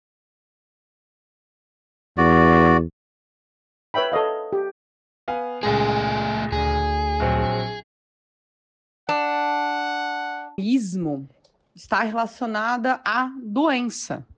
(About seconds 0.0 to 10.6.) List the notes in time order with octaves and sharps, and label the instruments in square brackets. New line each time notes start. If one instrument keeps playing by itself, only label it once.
[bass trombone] E2 [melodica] F#4 D5
[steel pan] B4 C#5 E5 G5 B5
A4 C#5 D#5 F5
G4
[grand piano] B3 F5 G#5
[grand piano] C#2 A#2 G#3 [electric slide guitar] A3 G#4
[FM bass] D2 [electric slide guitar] G#4
[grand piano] A#1 F#3 C4
[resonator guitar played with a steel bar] D4 [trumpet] F#5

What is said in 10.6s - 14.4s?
ismo está relacionada à doença,